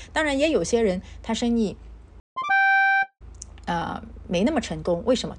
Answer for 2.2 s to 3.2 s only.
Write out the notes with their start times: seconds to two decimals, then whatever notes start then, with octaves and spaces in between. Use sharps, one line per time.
2.37 C6
2.43 D6
2.50 G5